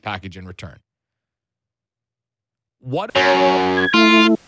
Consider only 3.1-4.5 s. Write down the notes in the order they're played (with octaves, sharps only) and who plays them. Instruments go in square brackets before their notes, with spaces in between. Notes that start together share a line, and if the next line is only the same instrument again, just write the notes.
[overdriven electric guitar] F#2 [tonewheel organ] C#5
[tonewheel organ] G#6
[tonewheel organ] A3 E4 [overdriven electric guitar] F4